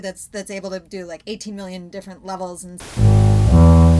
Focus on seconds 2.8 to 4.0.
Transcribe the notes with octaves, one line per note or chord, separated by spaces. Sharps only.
G#1
E2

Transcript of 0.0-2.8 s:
that's that's able to do like 18 million different levels and